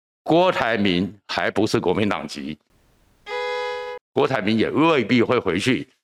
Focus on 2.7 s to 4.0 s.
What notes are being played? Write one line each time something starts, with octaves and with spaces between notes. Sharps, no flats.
G#4 B4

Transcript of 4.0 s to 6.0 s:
郭台铭也未必会回去。